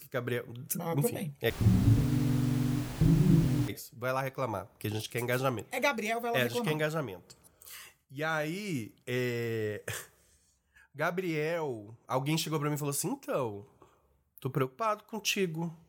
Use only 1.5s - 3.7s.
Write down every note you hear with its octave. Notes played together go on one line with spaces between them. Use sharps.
F#2 A2
G2 B2
A2 C#3
B2 D3
D3
C#3 E3
D3 F#3
C#3 E3
B2 D3